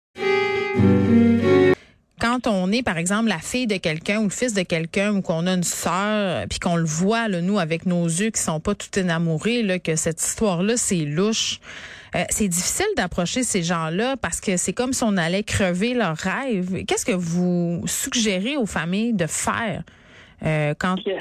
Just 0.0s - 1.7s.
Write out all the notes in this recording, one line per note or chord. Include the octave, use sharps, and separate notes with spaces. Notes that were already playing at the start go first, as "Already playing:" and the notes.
G4 G#4
G2 B2
A#3
D3 C#4 F#4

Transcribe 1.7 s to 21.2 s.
quand on est, par exemple, la fille de quelqu'un ou le fils de quelqu'un ou qu'on a une sœur, puis qu'on le voit, là, nous, avec nos yeux qui sont pas tout énamourés, là, que cette histoire-là, c'est louche. Euh, c'est difficile d'approcher ces gens-là parce que c'est comme si on allait crever leurs rêves. Qu'est-ce que vous suggérez aux familles de faire euh, quand...